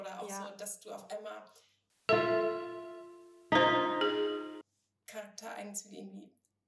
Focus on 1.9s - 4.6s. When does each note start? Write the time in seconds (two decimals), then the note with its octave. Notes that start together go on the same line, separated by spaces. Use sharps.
2.09 F4 A4 E5
3.52 D4 D#4 F4 C5
4.01 G#4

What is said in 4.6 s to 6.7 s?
Charaktereigenzüge irgendwie